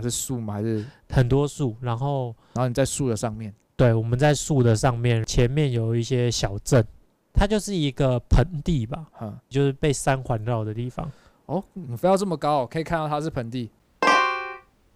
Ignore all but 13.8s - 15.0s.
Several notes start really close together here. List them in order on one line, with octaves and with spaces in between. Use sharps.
C5 G4 F#4